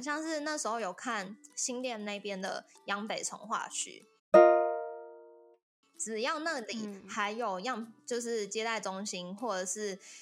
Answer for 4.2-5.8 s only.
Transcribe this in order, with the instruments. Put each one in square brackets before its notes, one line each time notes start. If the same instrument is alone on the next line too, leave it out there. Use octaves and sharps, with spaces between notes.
[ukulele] F4 A#4 D#5